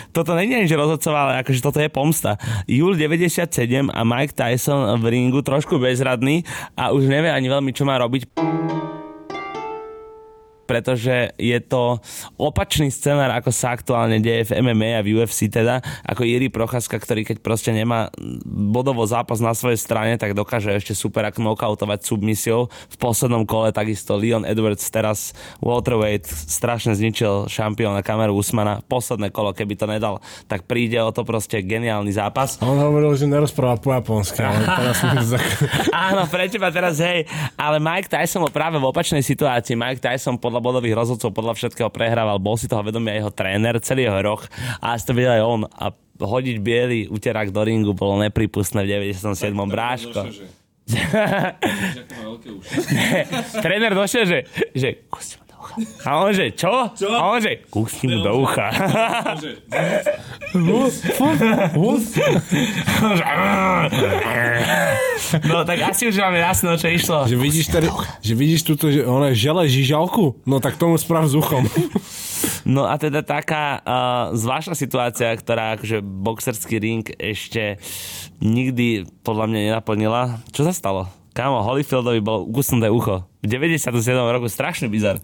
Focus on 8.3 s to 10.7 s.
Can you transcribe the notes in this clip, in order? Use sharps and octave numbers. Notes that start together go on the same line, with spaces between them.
D#3 E3 G#4 G5
D#4 D5
G4 F5
A4